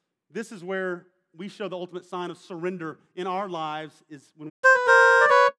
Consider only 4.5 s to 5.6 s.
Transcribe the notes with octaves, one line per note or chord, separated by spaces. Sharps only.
C5
B4
A#4 C5
D5
B4 C#5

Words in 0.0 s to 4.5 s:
this is where we show the ultimate sign of surrender in our lives is when